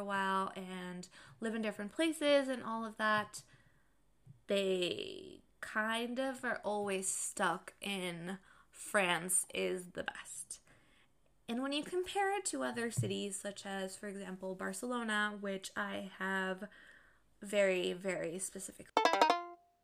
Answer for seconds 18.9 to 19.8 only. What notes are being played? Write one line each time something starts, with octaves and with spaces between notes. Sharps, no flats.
A4
E4
G3
D#4
F4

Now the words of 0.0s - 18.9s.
while and live in different places and all of that, they kind of are always stuck in France is the best. And when you compare it to other cities, such as, for example, Barcelona, which I have very, very specific